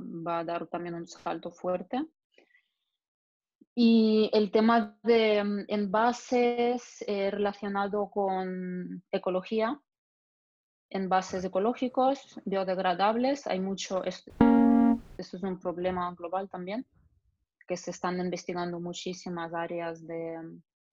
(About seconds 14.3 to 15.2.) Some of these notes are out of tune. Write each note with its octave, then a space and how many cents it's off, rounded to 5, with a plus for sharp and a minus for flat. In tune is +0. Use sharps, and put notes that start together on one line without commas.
A#3 +0 C#4 +0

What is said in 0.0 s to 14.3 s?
va, a dar también un salto fuerte. Y el tema de em, envases eh, relacionado con ecología, envases ecológicos, biodegradables, hay mucho, esto